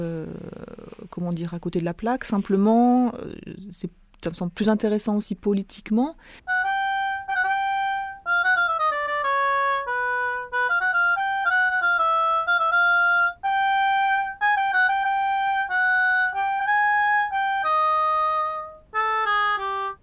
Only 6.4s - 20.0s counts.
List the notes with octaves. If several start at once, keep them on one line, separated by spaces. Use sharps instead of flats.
F#5
G5
G5
F#5
G5
F5
F#5
F5
E5
D#5
D5
D5
C#5
B4
B4
F5
F#5
F5
G5
F5
F#5
F#5
F5
E5
F5
E5
F5
G5
G#5
G5
F#5
G5
G5
F#5
G5
G5
G#5
G5
D#5
A4
G#4
G4